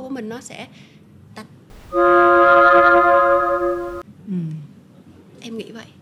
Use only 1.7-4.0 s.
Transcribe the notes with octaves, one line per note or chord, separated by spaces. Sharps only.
F4 C#5 D#6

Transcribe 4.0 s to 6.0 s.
ừ. em nghĩ vậy.